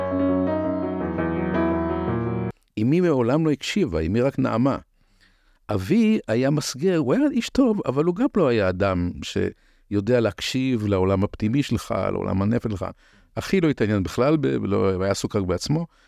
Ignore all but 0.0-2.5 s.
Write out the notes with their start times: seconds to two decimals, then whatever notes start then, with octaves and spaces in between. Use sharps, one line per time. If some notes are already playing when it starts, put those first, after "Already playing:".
Already playing: F#2 C#4
0.11 F#2
0.19 C#4
0.29 F#3
0.47 F#2 D#4
0.64 F#2
0.82 F#3
1.01 E2
1.18 E2
1.36 F#3
1.54 E2 E4
1.72 E2
1.89 F#3
2.08 A#2
2.26 F#3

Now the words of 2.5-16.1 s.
אמי מעולם לא הקשיבה, אמי רק נעמה. אבי היה מסגר, הוא היה איש טוב, אבל הוא גם לא היה אדם שיודע להקשיב לעולם הפנימי שלך, לעולם הנפל שלך. אחי לא התעניין בכלל, ב- לא היה עסוק רק בעצמו.